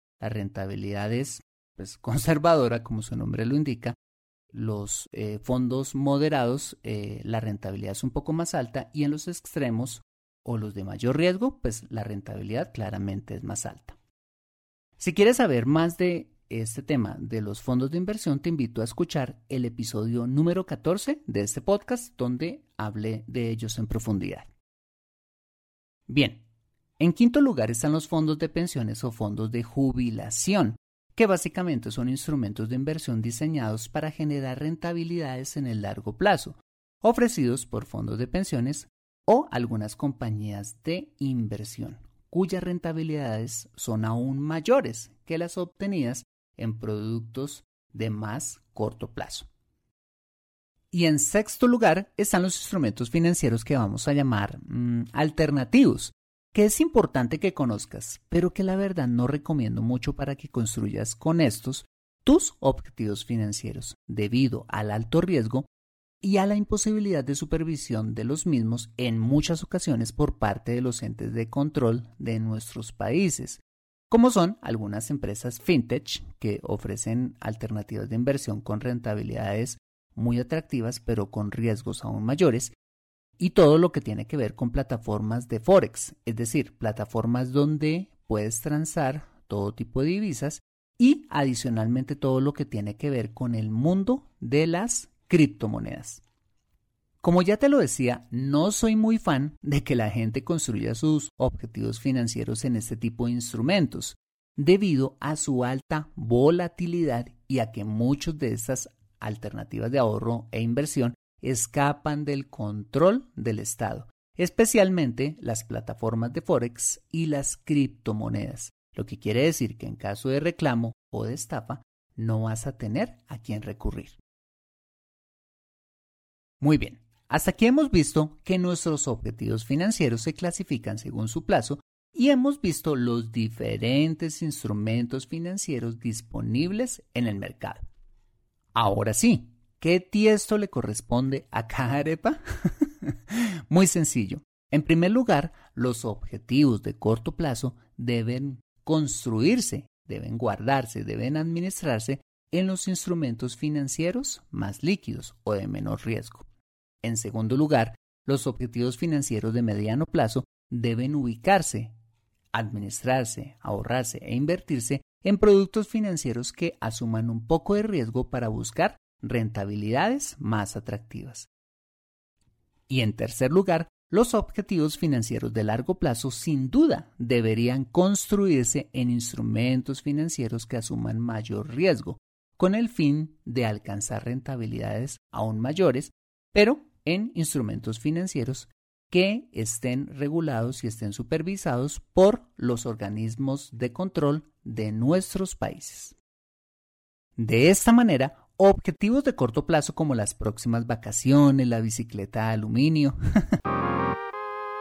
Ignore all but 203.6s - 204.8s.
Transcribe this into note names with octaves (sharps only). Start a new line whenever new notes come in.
F2 C3 G3 A#3 C#4 D#4 G4
F4 G#4
G4 A#4
G#4 C5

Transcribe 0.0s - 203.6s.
la rentabilidad es pues, conservadora, como su nombre lo indica. Los eh, fondos moderados, eh, la rentabilidad es un poco más alta y en los extremos o los de mayor riesgo, pues la rentabilidad claramente es más alta. Si quieres saber más de este tema de los fondos de inversión, te invito a escuchar el episodio número 14 de este podcast donde hablé de ellos en profundidad. Bien, en quinto lugar están los fondos de pensiones o fondos de jubilación, que básicamente son instrumentos de inversión diseñados para generar rentabilidades en el largo plazo, ofrecidos por fondos de pensiones o algunas compañías de inversión, cuyas rentabilidades son aún mayores que las obtenidas en productos de más corto plazo. Y en sexto lugar están los instrumentos financieros que vamos a llamar mm, alternativos, que es importante que conozcas, pero que la verdad no recomiendo mucho para que construyas con estos tus objetivos financieros, debido al alto riesgo y a la imposibilidad de supervisión de los mismos en muchas ocasiones por parte de los entes de control de nuestros países, como son algunas empresas fintech que ofrecen alternativas de inversión con rentabilidades muy atractivas pero con riesgos aún mayores y todo lo que tiene que ver con plataformas de Forex, es decir, plataformas donde puedes transar todo tipo de divisas y adicionalmente todo lo que tiene que ver con el mundo de las criptomonedas. Como ya te lo decía, no soy muy fan de que la gente construya sus objetivos financieros en este tipo de instrumentos, debido a su alta volatilidad y a que muchas de estas alternativas de ahorro e inversión escapan del control del Estado, especialmente las plataformas de Forex y las criptomonedas, lo que quiere decir que en caso de reclamo o de estafa no vas a tener a quién recurrir. Muy bien, hasta aquí hemos visto que nuestros objetivos financieros se clasifican según su plazo y hemos visto los diferentes instrumentos financieros disponibles en el mercado. Ahora sí, ¿Qué tiesto le corresponde a cada arepa? Muy sencillo. En primer lugar, los objetivos de corto plazo deben construirse, deben guardarse, deben administrarse en los instrumentos financieros más líquidos o de menor riesgo. En segundo lugar, los objetivos financieros de mediano plazo deben ubicarse, administrarse, ahorrarse e invertirse en productos financieros que asuman un poco de riesgo para buscar rentabilidades más atractivas. Y en tercer lugar, los objetivos financieros de largo plazo sin duda deberían construirse en instrumentos financieros que asuman mayor riesgo, con el fin de alcanzar rentabilidades aún mayores, pero en instrumentos financieros que estén regulados y estén supervisados por los organismos de control de nuestros países. De esta manera, objetivos de corto plazo como las próximas vacaciones, la bicicleta de aluminio,